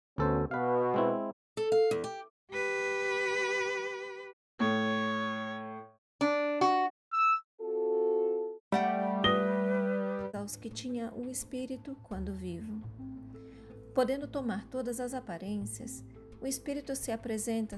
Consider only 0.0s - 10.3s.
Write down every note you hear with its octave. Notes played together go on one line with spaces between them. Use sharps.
D2 B2 C#4 A4 C5
B2 B4 F5
G#3 C4 E4
A4
F5
E2
G4
G4 B4
A2 C#5
D4
F#4
E6
C4 F4 F#4 A4
G3 A3 F#5 G5
B4 D#6 A#6 G7